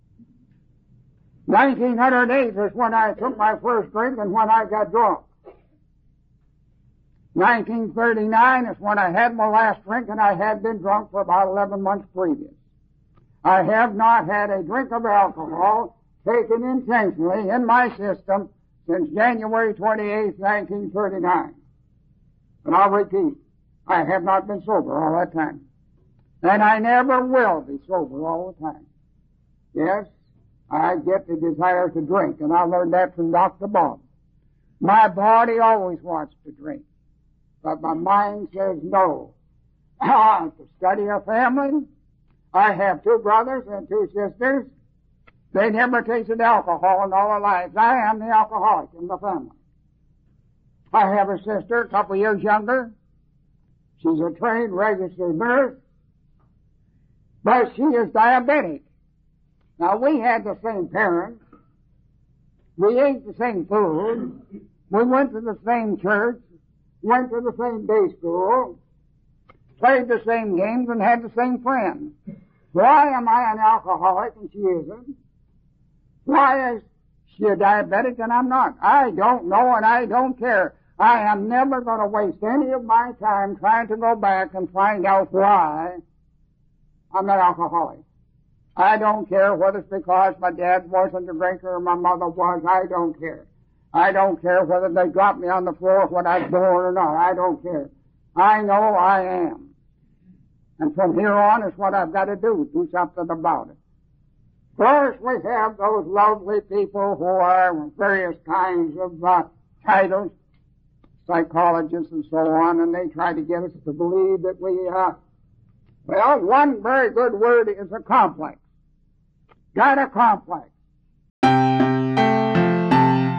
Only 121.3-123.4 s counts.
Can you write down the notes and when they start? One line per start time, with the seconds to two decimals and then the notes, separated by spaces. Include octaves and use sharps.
121.43 C3 G5
121.80 C3
122.17 A3 G5
122.55 F3
122.91 C3 A5